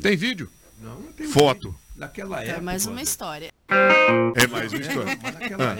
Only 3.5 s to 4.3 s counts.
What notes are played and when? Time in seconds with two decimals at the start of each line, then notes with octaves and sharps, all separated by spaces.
3.71 G3 C5
3.90 D#4
4.08 A#2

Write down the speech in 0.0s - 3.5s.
Tem vídeo? Não, não tem Foto. vídeo. Naquela É época. mais uma história.